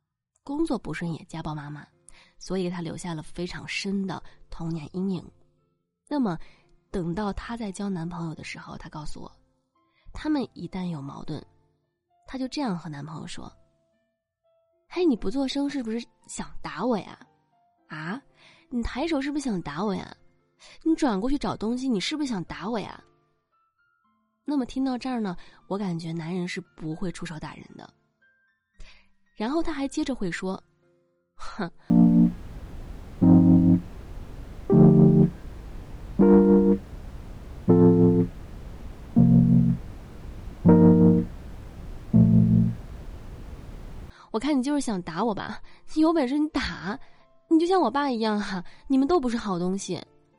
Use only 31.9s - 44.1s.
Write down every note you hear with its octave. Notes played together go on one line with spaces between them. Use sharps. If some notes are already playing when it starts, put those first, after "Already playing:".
Already playing: F3 A#3 D4
G2 F3 C4 D#4
D3 F3 A3 D#4 G4
G3 D4 F4 A#4
A2 F3 C4 F4 A4
C2 C3 F3 A#3
G2 F3 A#3 D#4 A#4
C2 A#2 F3 A3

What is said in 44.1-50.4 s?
我看你就是想打我吧？你有本事你打，你就像我爸一样哈，你们都不是好东西。”